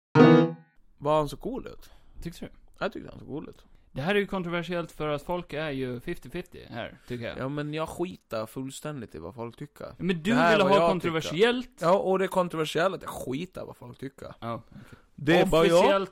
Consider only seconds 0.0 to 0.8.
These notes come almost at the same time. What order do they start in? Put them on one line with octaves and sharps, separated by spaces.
D#3 B3 E3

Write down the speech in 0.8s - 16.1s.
Var han så cool ut? Tyckte du? Jag tyckte han såg cool ut. Det här är ju kontroversiellt för att folk är ju 50-50 här, tycker jag. Ja, men jag skitar fullständigt i vad folk tycker. Men du vad ha kontroversiellt. Ja, och det är kontroversiellt att jag skitar vad folk tycker. Ja. Det är bara jag.